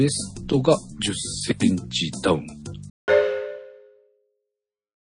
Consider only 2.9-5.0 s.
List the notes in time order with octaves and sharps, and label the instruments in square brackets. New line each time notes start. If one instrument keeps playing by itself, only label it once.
[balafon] G#4 C5 D5